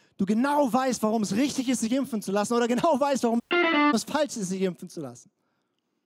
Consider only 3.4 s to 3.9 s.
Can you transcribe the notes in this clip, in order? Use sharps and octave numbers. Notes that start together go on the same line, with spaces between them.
F4
E4
D4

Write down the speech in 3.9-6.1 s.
es falsch ist, sich impfen zu lassen.